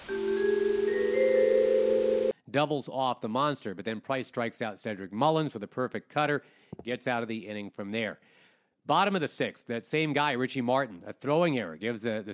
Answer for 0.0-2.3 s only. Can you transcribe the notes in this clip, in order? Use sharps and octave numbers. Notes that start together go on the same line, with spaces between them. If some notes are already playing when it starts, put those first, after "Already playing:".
A3 C#4 F4 G4
G4
G#4
A#4
A3 C#4 F4 B4
C5
B4
A#4
A4
A3 C#4 F4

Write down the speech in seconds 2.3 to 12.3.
doubles off the monster, but then Price strikes out Cedric Mullins with a perfect cutter, gets out of the inning from there. Bottom of the sixth, that same guy, Richie Martin, a throwing error, gives the, the